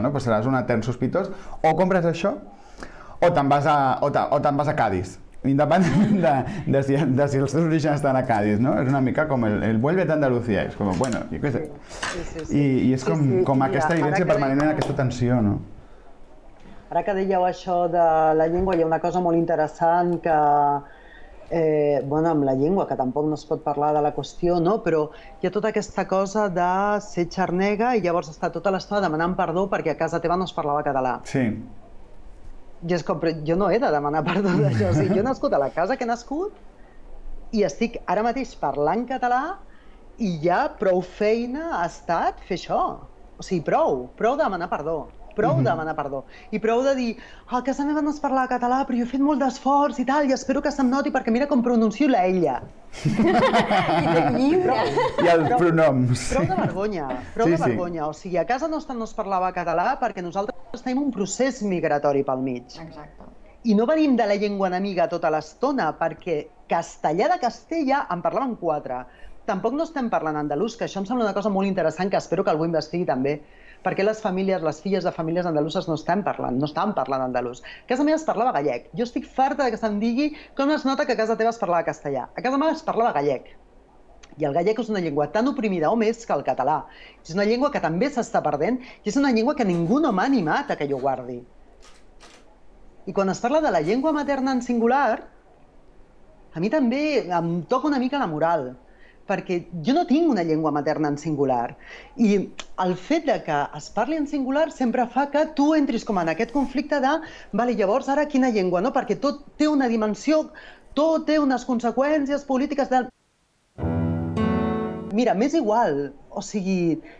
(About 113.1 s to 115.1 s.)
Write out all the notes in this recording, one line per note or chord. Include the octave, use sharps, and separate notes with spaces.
E2 G2
E2 F#3 A3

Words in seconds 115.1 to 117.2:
Mira, m'és igual. O sigui,